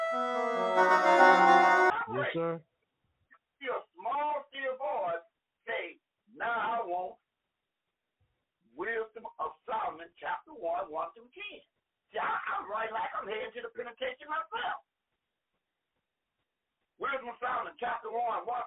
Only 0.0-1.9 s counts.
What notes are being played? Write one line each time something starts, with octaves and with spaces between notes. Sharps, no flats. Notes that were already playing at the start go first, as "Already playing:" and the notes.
Already playing: E5
B3
A#3
F#3
D#4 F#4 F#5
F#4 F#5
F#3
F4 F5
C4 F#4 F#5
F4 F5
F#4
F4 F5
D#4 F#4 F#5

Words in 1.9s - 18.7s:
operate. Yes, sir. You see a small, still voice say, now I want wisdom of Solomon, chapter 1, 1 through 10. See, I, I'm right like I'm heading to the penitentiary myself. Wisdom of Solomon, chapter 1, 1